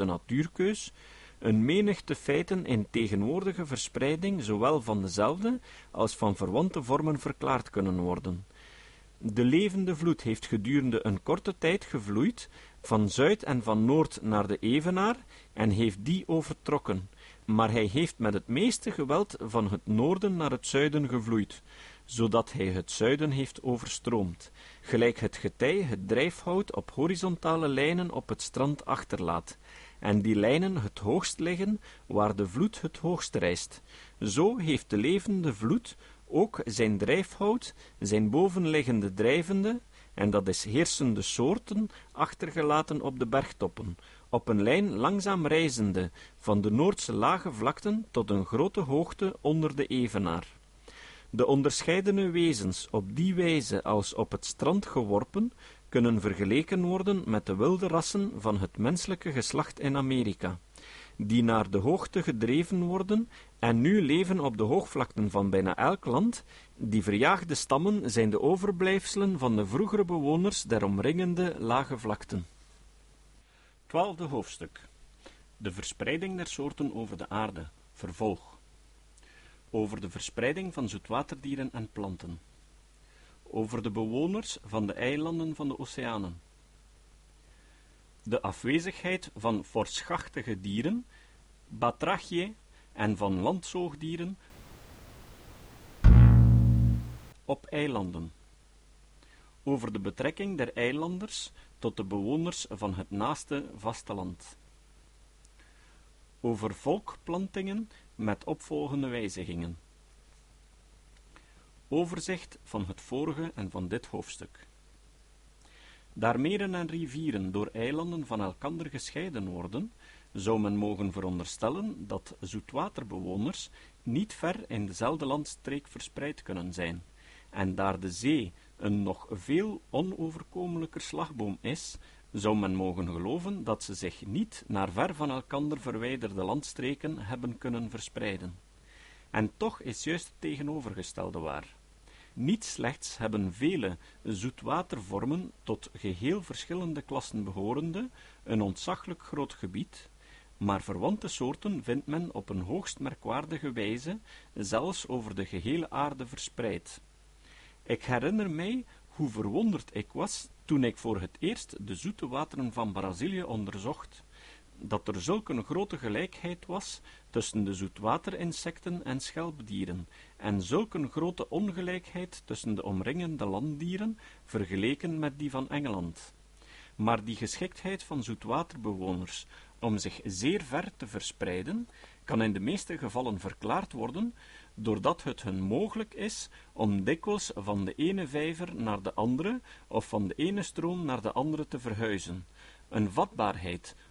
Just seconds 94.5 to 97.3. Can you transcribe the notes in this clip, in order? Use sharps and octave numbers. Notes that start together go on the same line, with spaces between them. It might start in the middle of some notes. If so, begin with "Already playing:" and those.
B1 A#2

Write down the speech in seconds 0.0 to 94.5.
natuurkeus, een menigte feiten in tegenwoordige verspreiding zowel van dezelfde als van verwante vormen verklaard kunnen worden. De levende vloed heeft gedurende een korte tijd gevloeid van zuid en van noord naar de Evenaar en heeft die overtrokken, maar hij heeft met het meeste geweld van het noorden naar het zuiden gevloeid, zodat hij het zuiden heeft overstroomd, gelijk het getij het drijfhout op horizontale lijnen op het strand achterlaat, en die lijnen het hoogst liggen waar de vloed het hoogst reist. Zo heeft de levende vloed ook zijn drijfhout, zijn bovenliggende drijvende, en dat is heersende soorten, achtergelaten op de bergtoppen, op een lijn langzaam reizende, van de Noordse lage vlakten tot een grote hoogte onder de evenaar. De onderscheidene wezens op die wijze als op het strand geworpen, kunnen vergeleken worden met de wilde rassen van het menselijke geslacht in Amerika. die naar de hoogte gedreven worden en nu leven op de hoogvlakten van bijna elk land. Die verjaagde stammen zijn de overblijfselen van de vroegere bewoners der omringende lage vlakten. Twaalfde hoofdstuk De verspreiding der soorten over de aarde. Vervolg. Over de verspreiding van zoetwaterdieren en planten. Over de bewoners van de eilanden van de oceanen de afwezigheid van forschachtige dieren, batrachiae, en van landzoogdieren